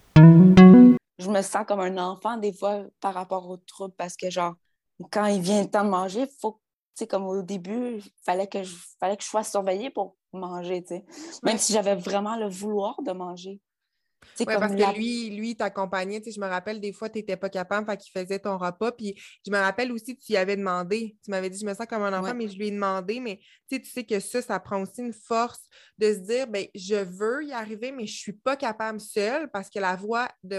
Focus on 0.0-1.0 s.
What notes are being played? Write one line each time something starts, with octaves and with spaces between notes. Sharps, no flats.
D#3
E3
F#3
F#3
B3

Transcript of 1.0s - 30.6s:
je me sens comme un enfant des fois par rapport aux troubles parce que, genre, quand il vient le temps de manger, il faut sais, comme au début, il fallait que je, fallait que je sois surveillée pour manger, tu sais. Même si j'avais vraiment le vouloir de manger. Oui, parce que lui, lui t'accompagnait. Tu sais, je me rappelle, des fois, tu n'étais pas capable, fait qu'il faisait ton repas. Puis je me rappelle aussi, tu y avais demandé. Tu m'avais dit, je me sens comme un enfant, mais je lui ai demandé. Mais tu sais, tu sais que ça, ça prend aussi une force de se dire, ben, je veux y arriver, mais je suis pas capable seule parce que la voix de